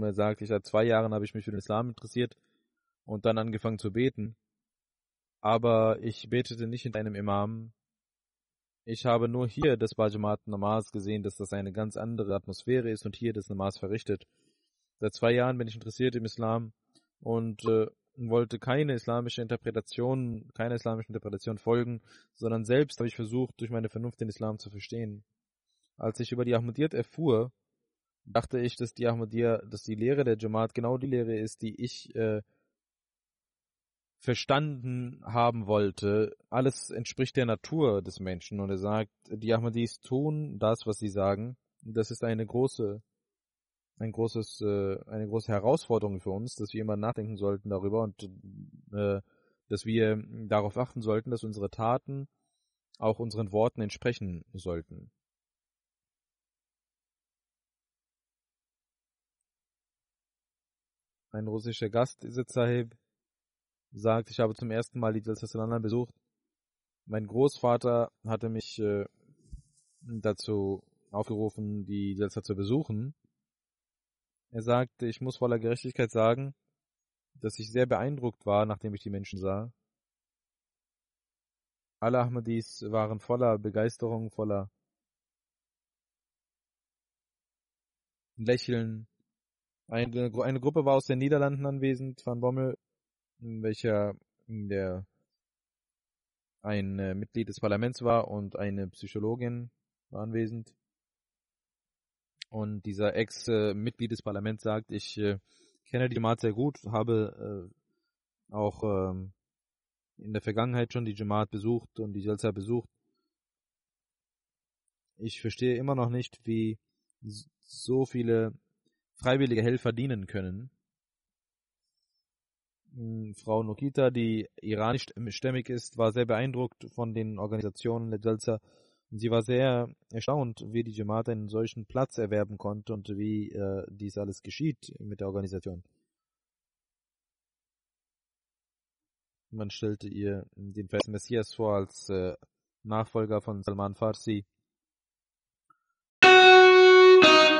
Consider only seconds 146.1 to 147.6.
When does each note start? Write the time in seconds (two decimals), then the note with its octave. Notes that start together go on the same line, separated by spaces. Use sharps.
146.24 F#4
147.23 D#4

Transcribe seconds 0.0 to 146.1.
Er sagt, ich seit zwei Jahren habe ich mich für den Islam interessiert und dann angefangen zu beten. Aber ich betete nicht in einem Imam. Ich habe nur hier das Bajamat Namaz gesehen, dass das eine ganz andere Atmosphäre ist und hier das Namaz verrichtet. Seit zwei Jahren bin ich interessiert im Islam und äh, wollte keine islamische Interpretation, keine islamische Interpretation folgen, sondern selbst habe ich versucht, durch meine Vernunft den Islam zu verstehen. Als ich über die Ahmadiyyat erfuhr, dachte ich, dass die Ahmadiyya, dass die Lehre der Jamaat genau die Lehre ist, die ich äh, verstanden haben wollte. Alles entspricht der Natur des Menschen und er sagt, die Ahmadis tun das, was sie sagen. Das ist eine große ein großes, äh, eine große Herausforderung für uns, dass wir immer nachdenken sollten darüber und äh, dass wir darauf achten sollten, dass unsere Taten auch unseren Worten entsprechen sollten. Ein russischer Gast, Izzet Sahib, sagt, ich habe zum ersten Mal die Jalsa besucht. Mein Großvater hatte mich äh, dazu aufgerufen, die Jalsa zu besuchen. Er sagte, ich muss voller Gerechtigkeit sagen, dass ich sehr beeindruckt war, nachdem ich die Menschen sah. Alle Ahmadis waren voller Begeisterung, voller Lächeln. Eine, eine Gruppe war aus den Niederlanden anwesend, Van Bommel, in welcher in der ein äh, Mitglied des Parlaments war und eine Psychologin war anwesend. Und dieser Ex-Mitglied des Parlaments sagt, ich äh, kenne die Jamaat sehr gut, habe äh, auch ähm, in der Vergangenheit schon die Jamaat besucht und die Jalsa besucht. Ich verstehe immer noch nicht, wie so viele freiwillige Helfer dienen können. Hm, Frau Nokita, die iranischstämmig ist, war sehr beeindruckt von den Organisationen der Sie war sehr erstaunt, wie die Jamaat einen solchen Platz erwerben konnte und wie äh, dies alles geschieht mit der Organisation. Man stellte ihr den Vers Messias vor als äh, Nachfolger von Salman Farsi.